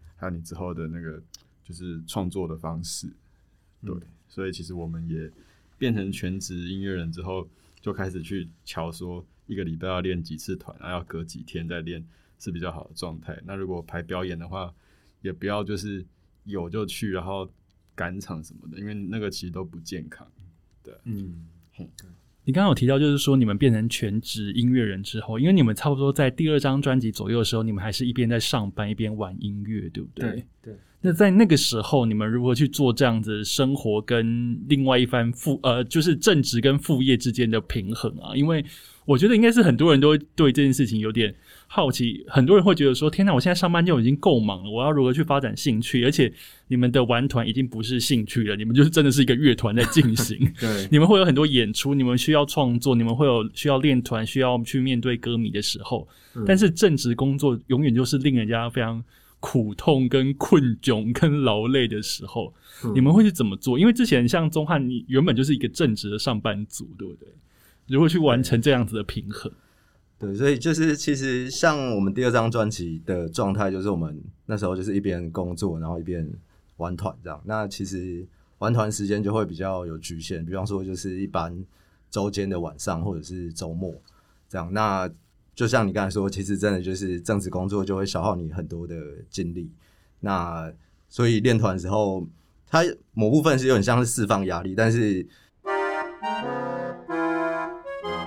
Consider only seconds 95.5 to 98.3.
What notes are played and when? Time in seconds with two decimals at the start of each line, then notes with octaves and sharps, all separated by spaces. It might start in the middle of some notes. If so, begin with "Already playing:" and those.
95.66 D#4 F4 G4 D5
96.23 G#3 A3 G5 A#5
96.41 C#3 F3 B3
97.09 E3 E4 F4
97.85 C#5
98.03 E2 F3 G#4 C6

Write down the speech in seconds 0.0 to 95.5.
还有你之后的那个就是创作的方式。对，所以其实我们也变成全职音乐人之后，就开始去瞧说。一个礼拜要练几次团，然后要隔几天再练是比较好的状态。那如果排表演的话，也不要就是有就去，然后赶场什么的，因为那个其实都不健康。对，嗯，你刚刚有提到，就是说你们变成全职音乐人之后，因为你们差不多在第二张专辑左右的时候，你们还是一边在上班一边玩音乐，对不对？对。那在那个时候，你们如何去做这样子生活跟另外一番副呃，就是正职跟副业之间的平衡啊？因为我觉得应该是很多人都对这件事情有点好奇，很多人会觉得说：“天哪，我现在上班就已经够忙了，我要如何去发展兴趣？而且你们的玩团已经不是兴趣了，你们就是真的是一个乐团在进行。对，你们会有很多演出，你们需要创作，你们会有需要练团，需要去面对歌迷的时候。但是正职工作永远就是令人家非常苦痛、跟困窘、跟劳累的时候。你们会去怎么做？因为之前像钟汉，你原本就是一个正职的上班族，对不对？如何去完成这样子的平衡？对，所以就是其实像我们第二张专辑的状态，就是我们那时候就是一边工作，然后一边玩团这样。那其实玩团时间就会比较有局限，比方说就是一般周间的晚上或者是周末这样。那就像你刚才说，其实真的就是正职工作就会消耗你很多的精力。那所以练团时候，它某部分是有点像是释放压力，但是。